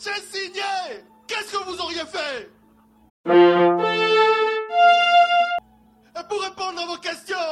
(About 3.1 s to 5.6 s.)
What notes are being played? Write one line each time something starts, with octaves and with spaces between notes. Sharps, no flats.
F3
A4
F5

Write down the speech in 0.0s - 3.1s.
J'ai signé. Qu'est-ce que vous auriez fait?